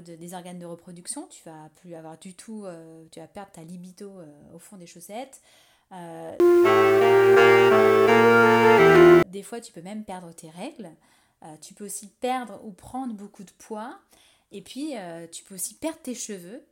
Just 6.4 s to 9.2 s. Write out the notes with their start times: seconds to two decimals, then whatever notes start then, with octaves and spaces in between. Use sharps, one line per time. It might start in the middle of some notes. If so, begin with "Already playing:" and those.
Already playing: F4
6.64 A2 A3 G4
7.00 A#2 A#3
7.36 A#2 A#3
7.71 A2 A3
8.07 A#2 A#3 A4
8.24 A#4
8.43 A4
8.61 A4
8.78 E2 E3 G4
8.95 F4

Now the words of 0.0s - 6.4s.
des organes de reproduction, tu vas plus avoir du tout, tu vas perdre ta libido au fond des chaussettes. Euh,